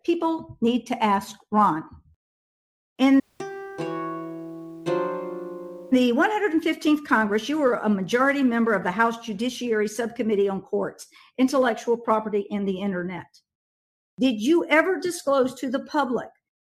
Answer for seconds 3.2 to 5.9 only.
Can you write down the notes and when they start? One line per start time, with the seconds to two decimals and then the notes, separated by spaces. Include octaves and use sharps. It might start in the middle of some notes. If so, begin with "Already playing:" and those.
3.40 G4
3.78 E3 F#4 C#5
4.86 F3 F#3 D4 C5